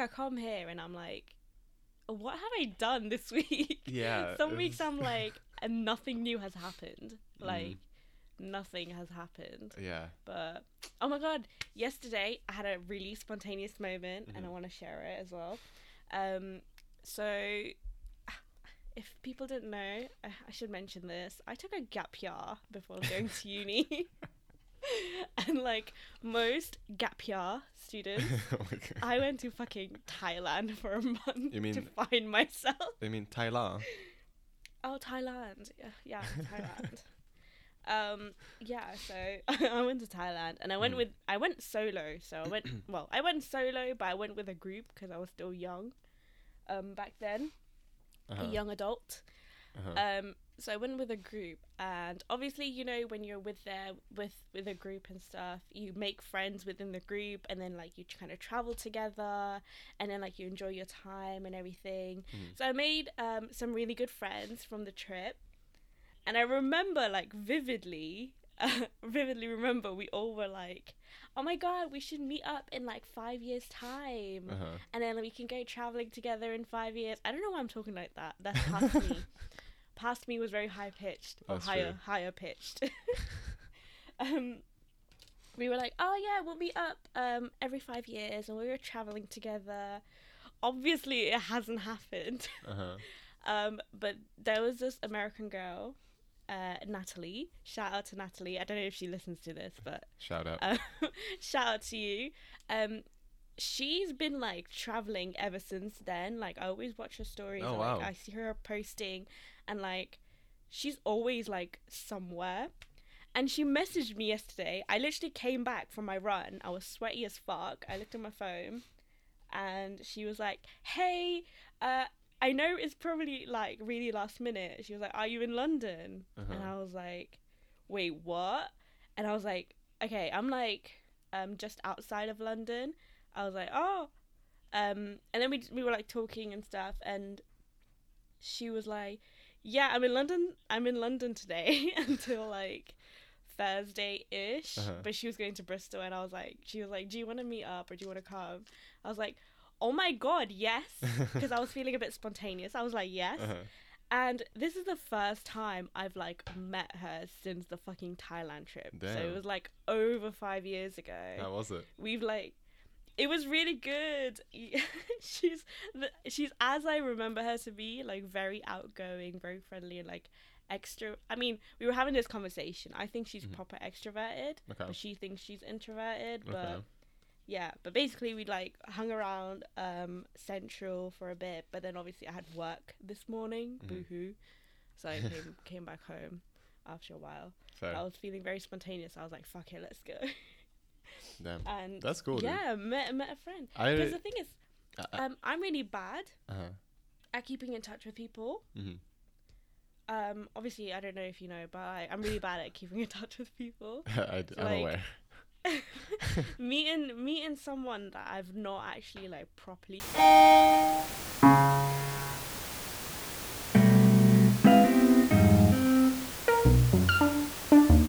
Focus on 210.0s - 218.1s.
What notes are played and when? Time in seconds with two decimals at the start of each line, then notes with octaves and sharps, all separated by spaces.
210.15 D#4 G5
211.43 C#3
213.75 B2 F#3 G3 A3
214.64 G#3 C4 E4 B4 F5
214.84 B3 C4 E4 G4
215.31 F2 G#2 G3 D#4
215.72 C4
216.48 A#4
216.65 B1
216.93 F#2
217.09 F6
217.21 D4
217.72 D4
217.90 D#2